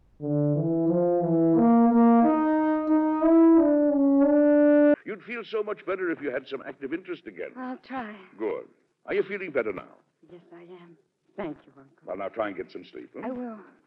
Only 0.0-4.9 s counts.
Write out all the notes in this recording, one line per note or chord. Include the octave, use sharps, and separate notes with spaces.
D3
E3
F3
E3
A#3
A#3
D#4
D#4
E4
D4
C#4
D4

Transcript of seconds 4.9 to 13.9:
You'd feel so much better if you had some active interest again. I'll try. Good. Are you feeling better now? Yes, I am. Thank you, Uncle. Well, now try and get some sleep. Huh? I will.